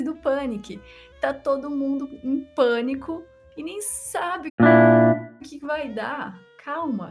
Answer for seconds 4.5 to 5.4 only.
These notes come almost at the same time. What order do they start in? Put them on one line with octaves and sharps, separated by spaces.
A#2 D4 E4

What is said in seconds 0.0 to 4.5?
do pânico. Tá todo mundo em pânico e nem sabe